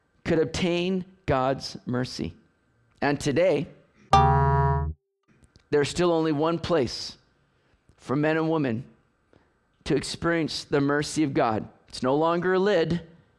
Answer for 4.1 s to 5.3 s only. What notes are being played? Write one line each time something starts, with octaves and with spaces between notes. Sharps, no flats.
D#2 C#3 G4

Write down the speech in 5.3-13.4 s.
there's still only one place for men and women to experience the mercy of God. It's no longer a lid,